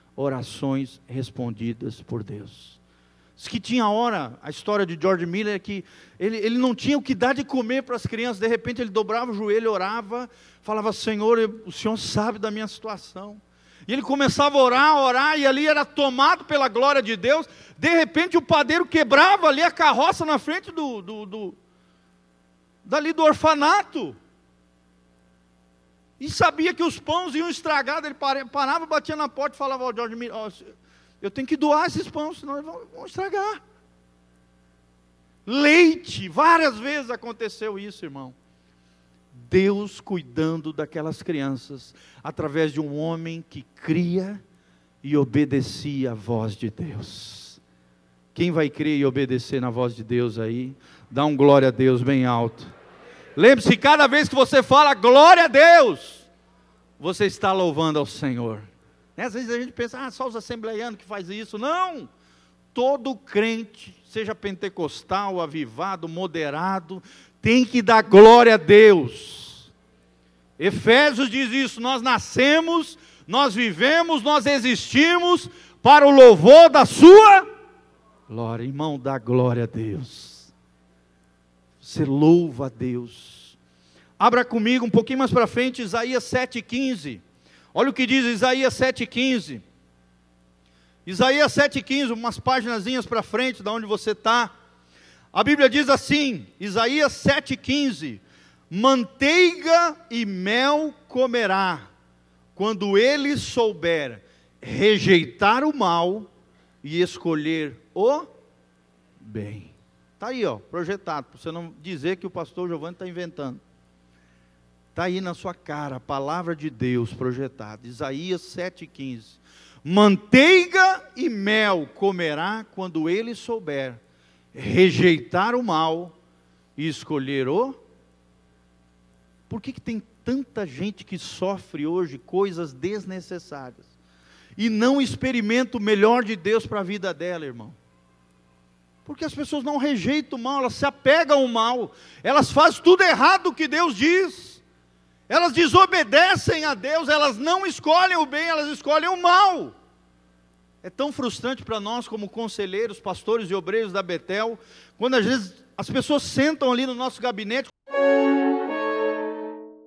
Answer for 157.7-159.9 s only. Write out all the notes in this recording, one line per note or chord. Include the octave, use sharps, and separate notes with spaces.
C#4 F#4 A4 C#5
A3 D#4 A4 C#5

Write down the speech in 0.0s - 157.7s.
orações respondidas por Deus. Diz que tinha hora, a história de George Miller é que ele, ele não tinha o que dar de comer para as crianças, de repente ele dobrava o joelho, orava, falava: Senhor, o Senhor sabe da minha situação. E ele começava a orar, orar, e ali era tomado pela glória de Deus. De repente o padeiro quebrava ali a carroça na frente do, do, do dali do orfanato. E sabia que os pães iam estragar, ele parava, batia na porta e falava ao Jorge, oh, eu tenho que doar esses pães, senão eles vão, vão estragar. Leite, várias vezes aconteceu isso, irmão. Deus cuidando daquelas crianças, através de um homem que cria e obedecia a voz de Deus. Quem vai crer e obedecer na voz de Deus aí? Dá um glória a Deus bem alto. Lembre-se, cada vez que você fala glória a Deus, você está louvando ao Senhor. Às vezes a gente pensa, ah, só os assembleianos que faz isso. Não! Todo crente, seja pentecostal, avivado, moderado, tem que dar glória a Deus. Efésios diz isso: nós nascemos, nós vivemos, nós existimos para o louvor da Sua glória. Irmão, dá glória a Deus. Você louva a Deus. Abra comigo um pouquinho mais para frente, Isaías 7,15. Olha o que diz Isaías 7,15. Isaías 7,15, umas páginas para frente, da onde você está. A Bíblia diz assim, Isaías 7,15: Manteiga e mel comerá, quando ele souber rejeitar o mal e escolher o bem. Está aí, ó, projetado, para você não dizer que o pastor Giovanni está inventando. Está aí na sua cara, a palavra de Deus projetada. Isaías 7,15. Manteiga e mel comerá quando ele souber rejeitar o mal e escolher o. Por que, que tem tanta gente que sofre hoje coisas desnecessárias e não experimenta o melhor de Deus para a vida dela, irmão? Porque as pessoas não rejeitam o mal, elas se apegam ao mal, elas fazem tudo errado o que Deus diz. Elas desobedecem a Deus, elas não escolhem o bem, elas escolhem o mal. É tão frustrante para nós, como conselheiros, pastores e obreiros da Betel, quando às vezes as pessoas sentam ali no nosso gabinete,